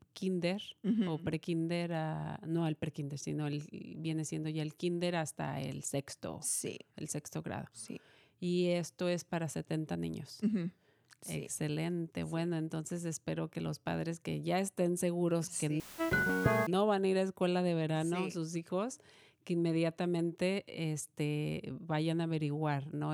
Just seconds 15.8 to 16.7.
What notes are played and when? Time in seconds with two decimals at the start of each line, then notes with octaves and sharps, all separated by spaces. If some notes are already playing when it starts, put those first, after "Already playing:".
15.99 E4
16.11 F#1 E2 G#3 F#4 F#6
16.26 F#3 C#4 A#4
16.45 A#2 G3 A3 G#4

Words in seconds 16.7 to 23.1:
no van a ir a escuela de verano Sí. sus hijos, que inmediatamente este, vayan a averiguar ¿no?